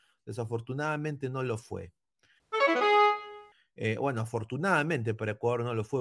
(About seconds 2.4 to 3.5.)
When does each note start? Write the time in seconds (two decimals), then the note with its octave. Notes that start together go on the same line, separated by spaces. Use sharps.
2.54 A4
2.60 C#5
2.67 E4
2.74 B3
2.81 G#4